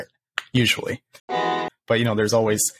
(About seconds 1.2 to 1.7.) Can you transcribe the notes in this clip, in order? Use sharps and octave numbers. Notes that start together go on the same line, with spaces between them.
E3 G#3 B3 F#4
F#4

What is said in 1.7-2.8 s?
But you know, there's always